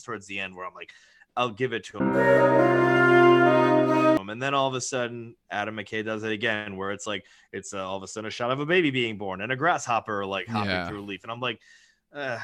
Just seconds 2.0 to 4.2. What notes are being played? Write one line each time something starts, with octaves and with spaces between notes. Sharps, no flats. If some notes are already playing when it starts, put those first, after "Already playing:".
Already playing: C2 C3 G3 C4
A#4 C#5
D#4
D#4
F4
D#4
D#4